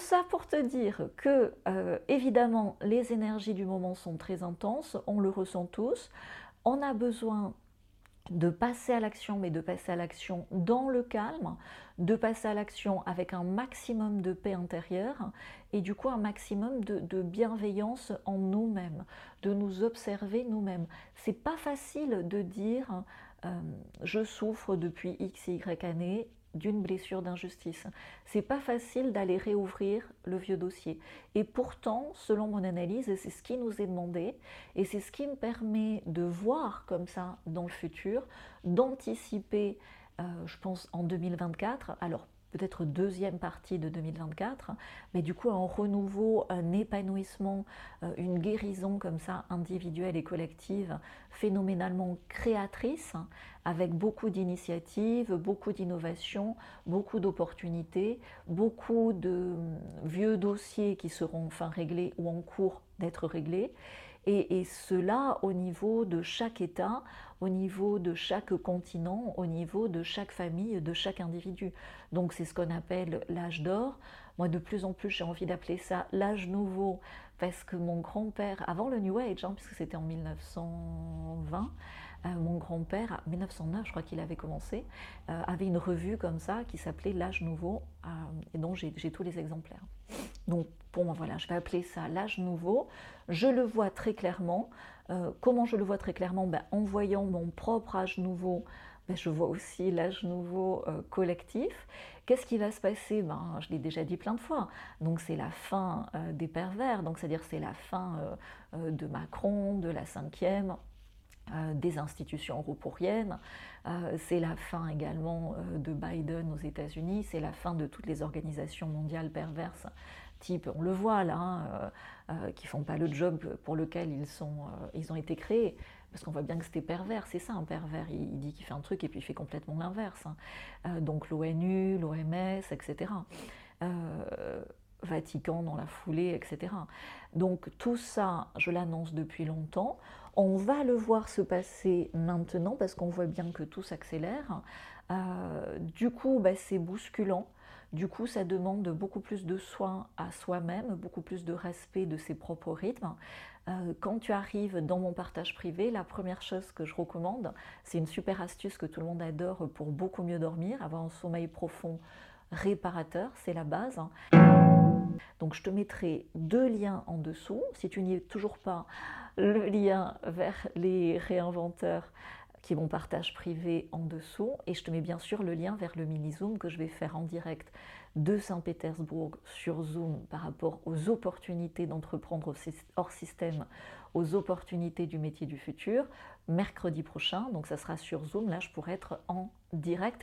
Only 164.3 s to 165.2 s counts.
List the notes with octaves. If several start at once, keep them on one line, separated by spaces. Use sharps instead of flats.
F#2 A2 E3